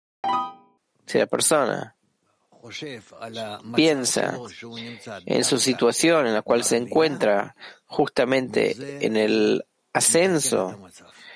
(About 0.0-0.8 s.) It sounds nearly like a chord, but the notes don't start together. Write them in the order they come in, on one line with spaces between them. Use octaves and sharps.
G5 B5 D#6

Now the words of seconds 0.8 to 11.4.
si la persona, piensa en su situación en la cual se encuentra justamente en el ascenso,